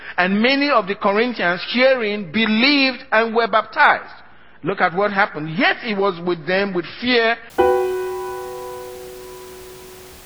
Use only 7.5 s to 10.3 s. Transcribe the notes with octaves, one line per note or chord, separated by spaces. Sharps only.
F#4 B4 G5